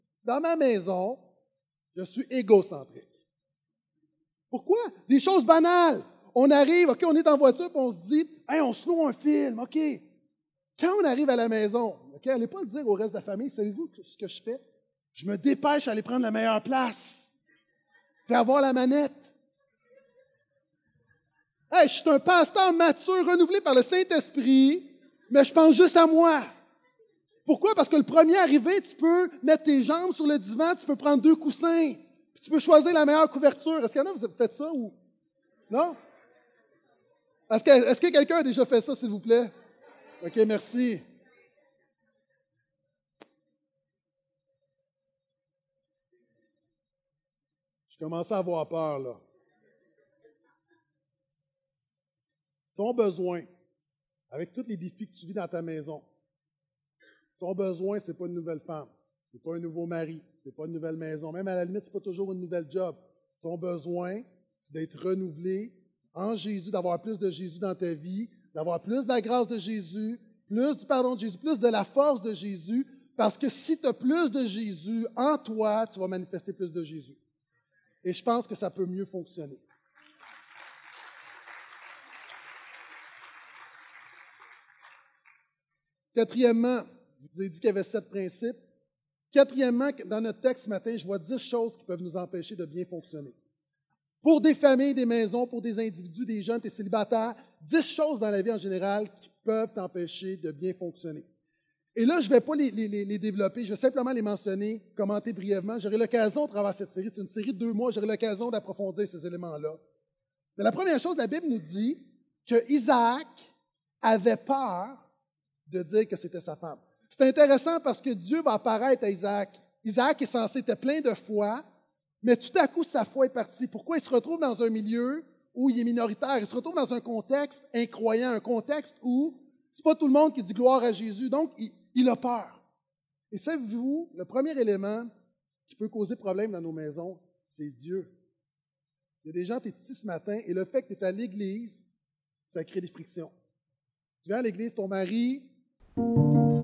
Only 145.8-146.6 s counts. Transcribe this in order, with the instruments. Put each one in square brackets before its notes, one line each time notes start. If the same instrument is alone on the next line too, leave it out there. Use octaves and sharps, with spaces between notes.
[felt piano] A#3
D3
A#3